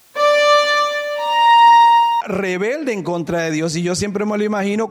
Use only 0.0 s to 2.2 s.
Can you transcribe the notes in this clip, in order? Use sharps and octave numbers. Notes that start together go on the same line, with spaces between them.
D5
A#5